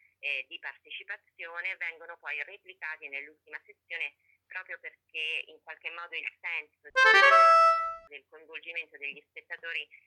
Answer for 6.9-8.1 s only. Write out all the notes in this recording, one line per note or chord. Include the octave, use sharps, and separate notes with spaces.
C5
A4
G4
C#5
E5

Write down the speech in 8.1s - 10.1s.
del coinvolgimento degli spettatori